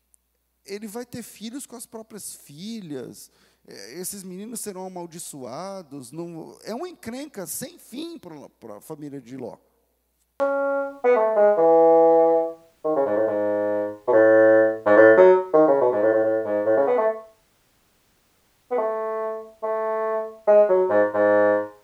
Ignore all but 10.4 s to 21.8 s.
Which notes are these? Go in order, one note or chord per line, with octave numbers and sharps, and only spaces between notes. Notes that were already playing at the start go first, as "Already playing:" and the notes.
Already playing: C#4
B3
A3
G#3
E3
D#3
C#3
G#2
A2
G#2
B2
A2
G#2
A2
F#3
D#3
C#3
B2
G#2
A2
A2
A2
G#2
A2
C#3
B3
A3
B3
A3
A3
G#3
F#3
G#2
G#2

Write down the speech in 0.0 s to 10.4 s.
ele vai ter filhos com as próprias filhas, é, esses meninos serão amaldiçoados, não, é uma encrenca sem fim para a família de Ló.